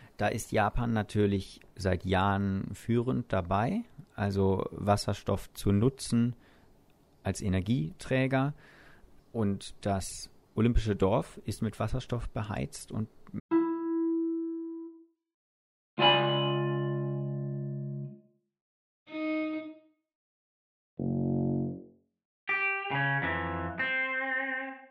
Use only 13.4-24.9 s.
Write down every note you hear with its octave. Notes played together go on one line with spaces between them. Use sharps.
E4
C#2 F4 D5 G#5 B5
D#4
F#1
G4
C#3 C#4
F2 E3
C4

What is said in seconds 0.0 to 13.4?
da ist Japan natürlich seit Jahren führend dabei also Wasserstoff zu nutzen als Energieträger. Und das Olympische Dorf ist mit Wasserstoff beheizt und,